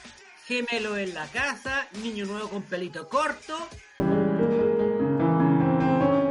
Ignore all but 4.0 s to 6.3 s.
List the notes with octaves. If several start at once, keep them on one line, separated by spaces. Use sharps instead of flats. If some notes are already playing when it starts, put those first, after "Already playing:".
Already playing: C#3 E3 G3
G#3
A#3
G#3
G#3
C#3
E3
C#3
C4
C4
C#4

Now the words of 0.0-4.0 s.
Gemelo en la casa, Niño Nuevo con pelito corto.